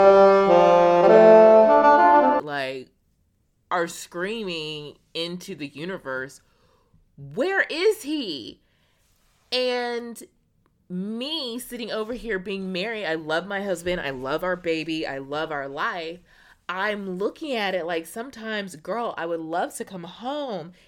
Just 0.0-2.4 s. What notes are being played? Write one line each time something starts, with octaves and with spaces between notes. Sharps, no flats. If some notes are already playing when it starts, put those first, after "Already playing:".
Already playing: G3
F3
G3
A3
D4
D4
F4
D4
C4